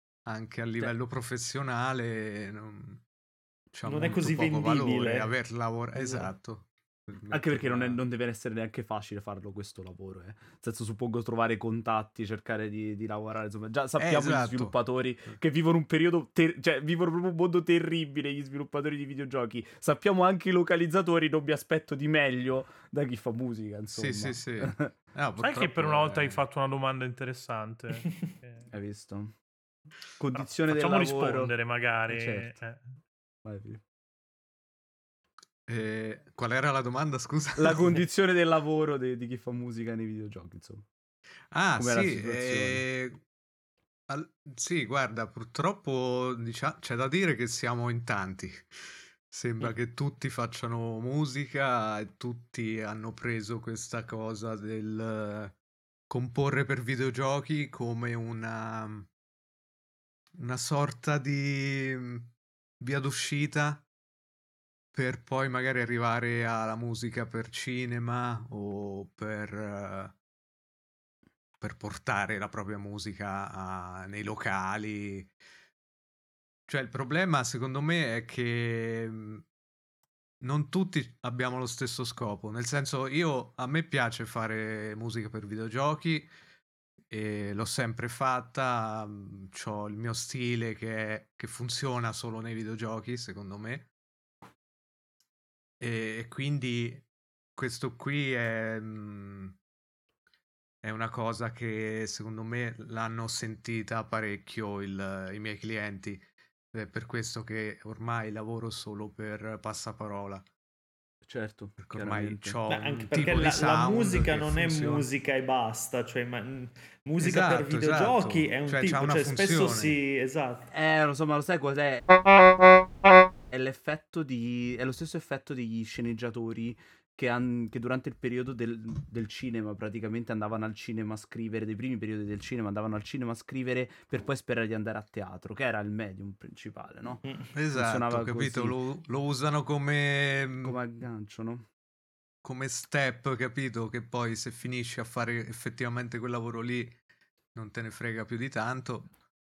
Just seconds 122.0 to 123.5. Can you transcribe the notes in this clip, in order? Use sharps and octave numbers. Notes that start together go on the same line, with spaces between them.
F#3
G3
F#3
F#3
G3
F#3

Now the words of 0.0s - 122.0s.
Anche a livello professionale non, c'ha Non è così vendibile. valore aver lavorato. Esatto. Esatto. Anche perché non, è- non deve essere neanche facile farlo questo lavoro, eh. Nel senso, suppongo trovare contatti, cercare di, di lavorare. Insomma, già sappiamo esatto. gli sviluppatori che vivono un periodo, ter- cioè vivono proprio un mondo terribile. Gli sviluppatori di videogiochi. Sappiamo anche i localizzatori. Non mi aspetto di meglio da chi fa musica. Insomma, Sì, sì, sì. No, Sai che per una volta è- hai fatto una domanda interessante? Hai visto? Condizione del Facciamo lavoro. rispondere magari. Eh, certo. eh. Vai, Filippo. Eh, qual era la domanda, scusa? La condizione del lavoro de- di chi fa musica nei videogiochi, insomma. Ah, Com'è sì, eh, al- sì, guarda, purtroppo diciamo, c'è da dire che siamo in tanti. Sembra Mm. che tutti facciano musica e tutti hanno preso questa cosa del eh, comporre per videogiochi come una, una sorta di mm, via d'uscita per poi magari arrivare alla musica per cinema o per, eh, per portare la propria musica a- nei locali. Cioè, il problema, secondo me, è che mh, non tutti abbiamo lo stesso scopo. Nel senso, io a me piace fare musica per videogiochi e l'ho sempre fatta. Ho il mio stile che, che funziona solo nei videogiochi, secondo me. E, e quindi questo qui è, mh, è una cosa che secondo me l'hanno sentita parecchio il- i miei clienti. È per questo che ormai lavoro solo per passaparola. Certo, Perché ormai c'ho Beh, un anche tipo perché di la, la musica non è funziona. musica e basta, cioè ma- mh, musica per Esatto, videogiochi esatto. è un Cioè, tipo, una cioè spesso si esatto. Eh, lo so, ma lo sai cos'è?